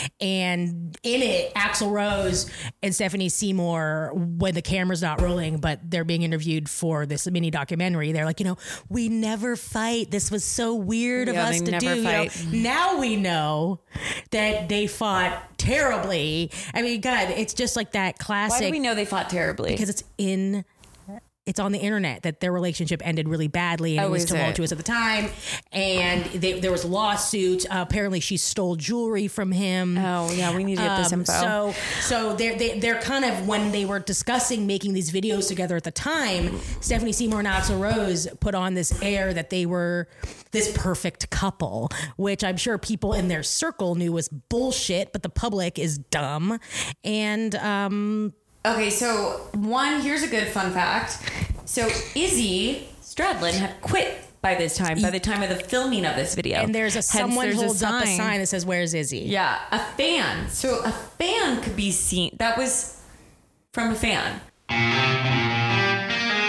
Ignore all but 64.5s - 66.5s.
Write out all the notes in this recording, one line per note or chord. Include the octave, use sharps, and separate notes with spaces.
A#2
C3
C3
A#2
A#2
G3
A#3
G#3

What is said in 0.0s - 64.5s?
And in it, Axl Rose and Stephanie Seymour, when the camera's not rolling, but they're being interviewed for this mini documentary, they're like, you know, we never fight. This was so weird of us to do. you know? Mm-hmm. now we know that they fought terribly. I mean, God, it's just like that classic Why do we know they fought terribly? because it's in it's on the internet that their relationship ended really badly and Oh, it was is it? tumultuous at the time and they, there was lawsuits uh, apparently she stole jewelry from him oh yeah, we need to get this Um, info. so so they're they, they're kind of when they were discussing making these videos together at the time stephanie seymour and axl rose put on this air that they were this perfect couple which i'm sure people in their circle knew was bullshit but the public is dumb and um Okay, so one, here's a good fun fact. So Izzy Stradlin had quit by this time, by the time of the filming of this video. and there's a Hence, someone there's holds up a sign that says where's izzy Yeah, a fan. So a fan could be seen. That was from a fan.